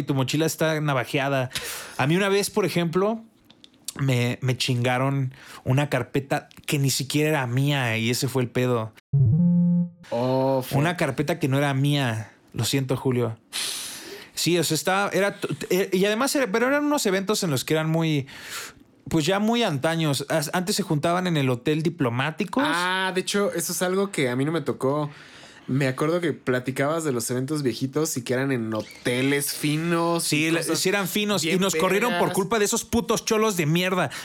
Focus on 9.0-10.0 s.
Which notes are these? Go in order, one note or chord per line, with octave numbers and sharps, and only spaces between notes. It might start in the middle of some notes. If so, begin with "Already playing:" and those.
C#3
C3
A2
D#3
F3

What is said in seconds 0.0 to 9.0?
tu mochila está navajeada. A mí, una vez, por ejemplo, me, me chingaron una carpeta que ni siquiera era mía y ese fue el pedo.